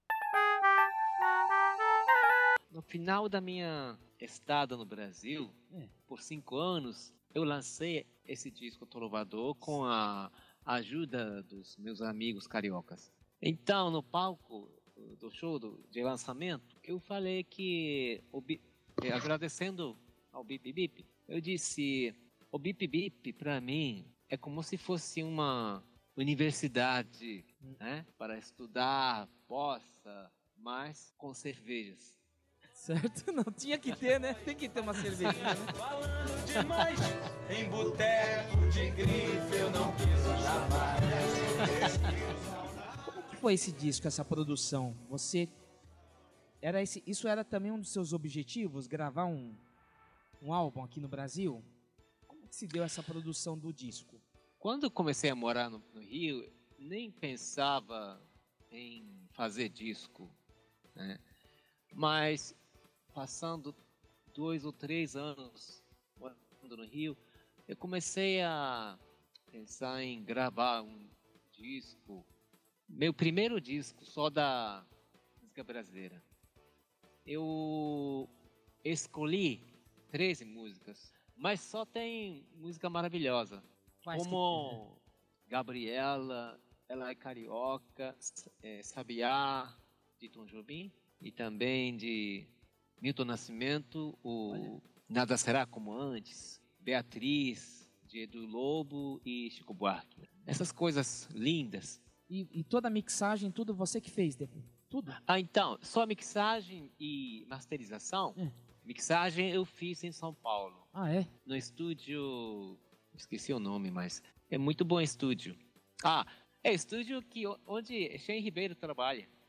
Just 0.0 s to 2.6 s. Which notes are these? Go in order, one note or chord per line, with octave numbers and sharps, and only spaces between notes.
A5
G#5
G#4 G5
G4
A5
F#4 A#5
G4
A4
C5 A#5
B4 A5
A#4 G#5
B4 A5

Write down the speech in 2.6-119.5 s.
No final da minha estada no Brasil, É. por cinco anos, eu lancei esse disco Trovador com a ajuda dos meus amigos cariocas. Então, no palco do show do, de lançamento, eu falei que, o eh, agradecendo ao Bip Bip, eu disse: o Bip Bip, para mim, é como se fosse uma universidade né, para estudar bossa, mas com cervejas. certo? Não tinha que ter, né? Tem que ter uma cervejinha, né? Falando demais em boteco de grife, eu não piso jamais. Como que foi esse disco, essa produção? Você era esse, isso era também um dos seus objetivos, gravar um, um álbum aqui no Brasil? Como que se deu essa produção do disco? Quando eu comecei a morar no, no Rio, nem pensava em fazer disco, né? Mas passando dois ou três anos morando no Rio, eu comecei a pensar em gravar um disco, meu primeiro disco só da música brasileira. Eu escolhi 13 músicas Mas só tem música maravilhosa. Quais que- como Gabriela, Ela é Carioca, é, Sabiá, de Tom Jobim. E também de Milton Nascimento, o Nada Será Como Antes. Beatriz, de Edu Lobo e Chico Buarque. Essas coisas lindas. E, e toda a mixagem, tudo você que fez, Deco? Tudo? Ah, então, só mixagem e masterização. É. Mixagem eu fiz em São Paulo, Ah, é? no estúdio. Esqueci o nome, mas é muito bom estúdio. Ah, é estúdio que, onde Shane Ribeiro trabalha.